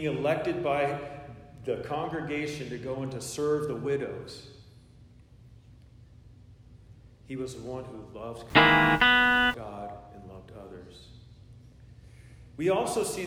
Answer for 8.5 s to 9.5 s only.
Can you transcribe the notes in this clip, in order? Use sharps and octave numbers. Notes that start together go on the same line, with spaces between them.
D#3 E3 G#3 A#3 E4
B3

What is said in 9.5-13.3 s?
God and loved others. We also see